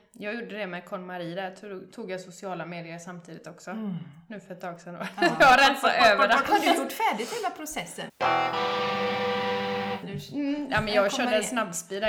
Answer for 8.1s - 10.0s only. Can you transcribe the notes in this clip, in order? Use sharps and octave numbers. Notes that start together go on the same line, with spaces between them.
E2 B2 E3 C5 G5
G#2 G3 B4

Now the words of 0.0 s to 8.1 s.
Jag gjorde det med KonMari där tog, tog jag sociala medier samtidigt också. Nu för ett tag sedan. jag rensade över det. Har du gjort färdigt hela processen?